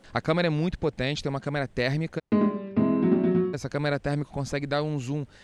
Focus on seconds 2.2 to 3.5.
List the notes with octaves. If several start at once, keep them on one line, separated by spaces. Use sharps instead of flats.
G#3
G3
C3 E3 G#3
F#3
G3
F#3
F#3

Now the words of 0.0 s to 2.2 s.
A câmera é muito potente, tem uma câmera térmica.